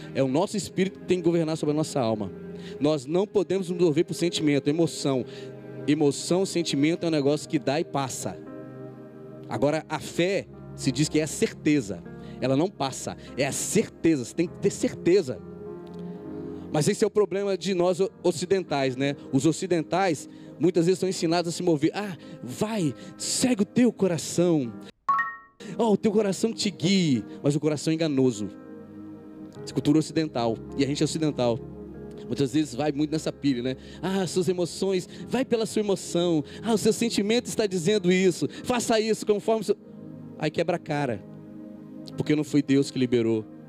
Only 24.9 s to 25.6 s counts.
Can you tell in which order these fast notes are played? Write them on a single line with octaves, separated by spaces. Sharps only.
C#6 E6 A#6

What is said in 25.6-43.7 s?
Oh, o teu coração te guie. Mas o coração é enganoso. Essa cultura ocidental. E a gente é ocidental. Muitas vezes vai muito nessa pilha, né? Ah, suas emoções, vai pela sua emoção. Ah, o seu sentimento está dizendo isso. Faça isso conforme. Seu... Aí quebra a cara. Porque não foi Deus que liberou.